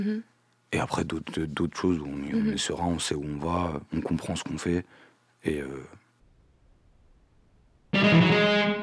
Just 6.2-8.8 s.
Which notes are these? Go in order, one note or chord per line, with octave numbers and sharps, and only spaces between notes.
G3
G#3
E3
F#3
G#3